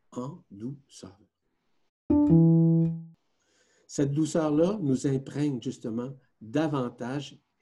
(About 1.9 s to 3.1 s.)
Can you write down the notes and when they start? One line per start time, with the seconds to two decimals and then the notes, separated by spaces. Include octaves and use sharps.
2.10 D4
2.29 E3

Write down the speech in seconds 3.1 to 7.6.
Cette douceur-là nous imprègne justement davantage